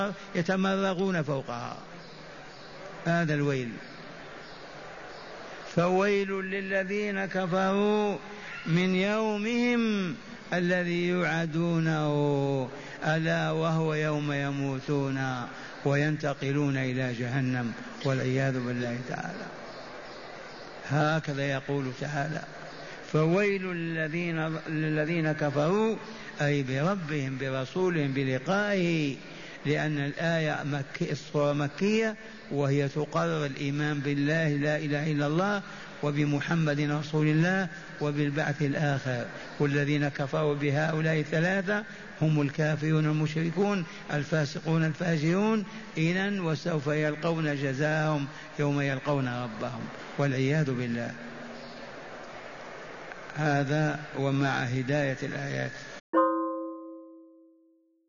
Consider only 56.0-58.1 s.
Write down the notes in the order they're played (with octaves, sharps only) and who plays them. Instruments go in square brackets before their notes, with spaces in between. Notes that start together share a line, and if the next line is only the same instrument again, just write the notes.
[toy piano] E4 C5 C#5 C6 D#6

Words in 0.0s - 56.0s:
ويتمرغون فوقها. هذا الويل. فويل للذين كفروا من يومهم الذي يوعدونه ألا وهو يوم يموتون وينتقلون إلى جهنم والعياذ بالله تعالى. هكذا يقول تعالى فويل للذين للذين كفروا أي بربهم برسولهم بلقائه لأن الآية مكي الصورة مكية وهي تقرر الإيمان بالله لا إله إلا الله وبمحمد رسول الله وبالبعث الآخر. والذين كفروا بهؤلاء الثلاثة هم الكافرون المشركون الفاسقون الفاجرون. إذا وسوف يلقون جزاهم يوم يلقون ربهم والعياذ بالله. هذا ومع هداية الآيات.